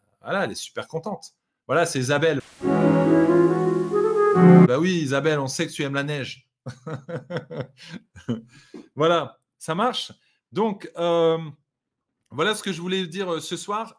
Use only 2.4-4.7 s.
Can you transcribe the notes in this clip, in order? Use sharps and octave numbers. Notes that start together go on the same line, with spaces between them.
E3 G#3 C#4 F#4
D#4
E4
F4
F#4
G#4
A4
G#4
D3 F3 G#3 C4 F#4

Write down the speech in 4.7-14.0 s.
Bah oui, Isabelle, on sait que tu aimes la neige. voilà, ça marche. Donc euh, voilà ce que je voulais dire euh, ce soir.